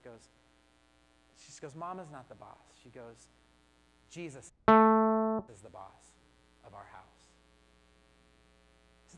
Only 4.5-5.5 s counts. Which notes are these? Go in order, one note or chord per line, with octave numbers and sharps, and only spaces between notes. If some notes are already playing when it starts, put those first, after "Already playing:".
A3